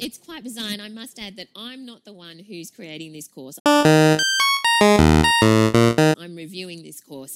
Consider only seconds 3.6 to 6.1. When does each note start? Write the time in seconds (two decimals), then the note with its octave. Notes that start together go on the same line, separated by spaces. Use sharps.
3.66 D4
3.85 D#3
4.19 G6
4.40 C#6
4.65 A#5
4.81 G#3
4.99 D#2
5.24 A#5
5.42 A2
5.74 A#2
5.98 D#3